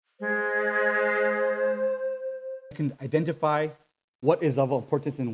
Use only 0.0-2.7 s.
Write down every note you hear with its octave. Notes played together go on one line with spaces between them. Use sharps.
G#3 C5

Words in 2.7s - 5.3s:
can identify what is of importance and